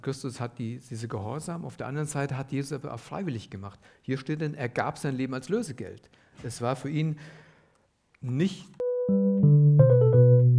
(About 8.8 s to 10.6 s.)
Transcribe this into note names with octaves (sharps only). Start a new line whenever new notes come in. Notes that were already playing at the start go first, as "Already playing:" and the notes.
Already playing: B4
G3
D3
B2 C5
B4
A4
B2 B4